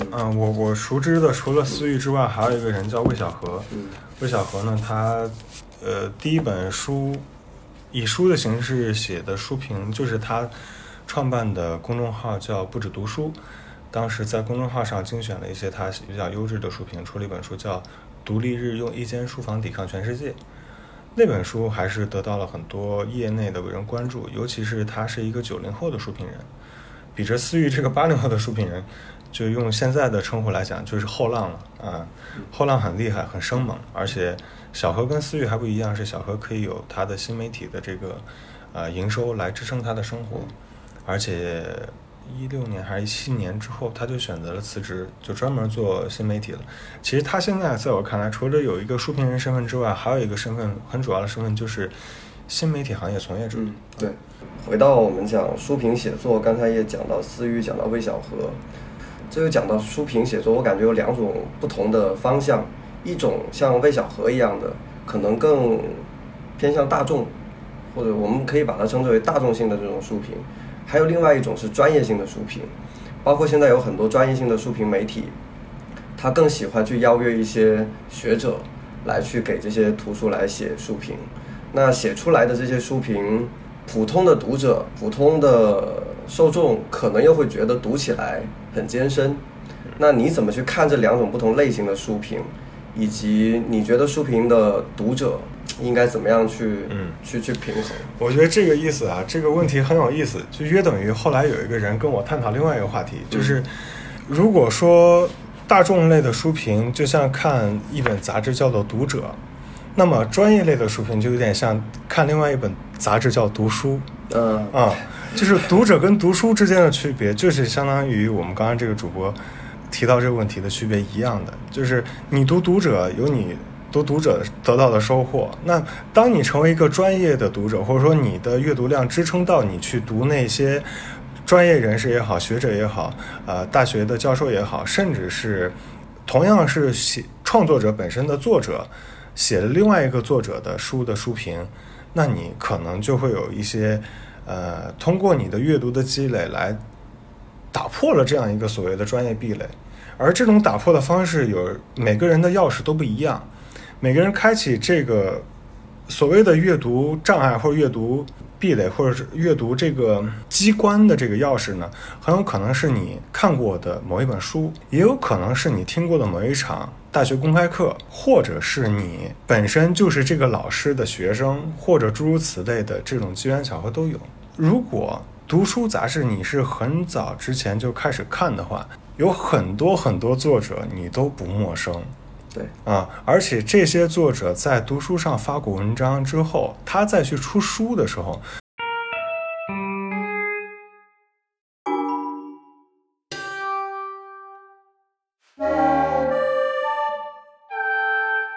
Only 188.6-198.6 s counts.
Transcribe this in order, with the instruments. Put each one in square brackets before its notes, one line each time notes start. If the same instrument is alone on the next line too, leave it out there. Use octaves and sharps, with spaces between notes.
[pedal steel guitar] A#4
E5
G3
G#4
[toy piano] D4 F4 F#4 A#4 G#5 D6
B5
[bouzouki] G4
[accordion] D#2 C#4 [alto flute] D#5
[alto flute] G5
C5
[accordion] D5
[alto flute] A5
[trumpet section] A4 G5